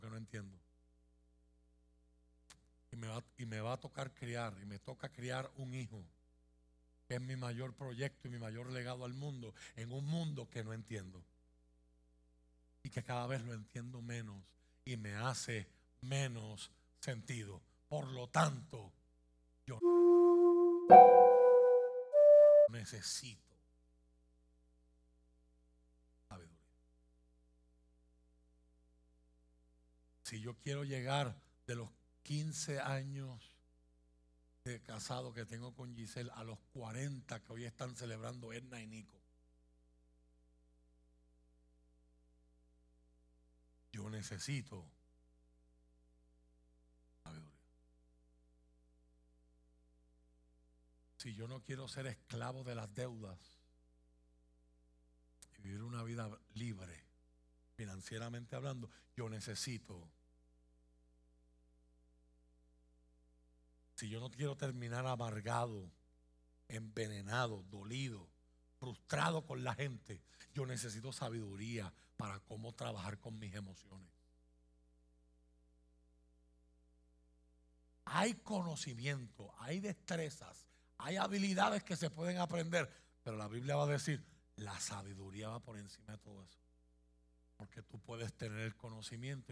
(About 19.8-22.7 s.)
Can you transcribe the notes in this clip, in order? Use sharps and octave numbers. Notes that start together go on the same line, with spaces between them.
F4
B4 C5 F#5 G5
D5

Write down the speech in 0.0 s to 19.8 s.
que no entiendo. Y me, va, y me va a tocar criar, y me toca criar un hijo, que es mi mayor proyecto y mi mayor legado al mundo, en un mundo que no entiendo. Y que cada vez lo entiendo menos y me hace menos sentido. Por lo tanto, yo